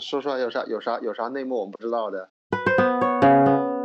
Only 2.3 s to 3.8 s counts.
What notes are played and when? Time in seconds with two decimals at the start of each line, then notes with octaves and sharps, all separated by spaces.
2.53 B4
2.66 C5
2.78 B3
3.01 C#5
3.22 C#3
3.46 B3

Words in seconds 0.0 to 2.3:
说说说有啥有啥有啥内幕我们不知道的？